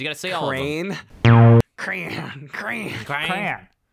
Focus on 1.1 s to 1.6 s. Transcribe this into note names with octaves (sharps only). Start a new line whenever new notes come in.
A#2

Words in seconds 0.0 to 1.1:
You gotta say all of them.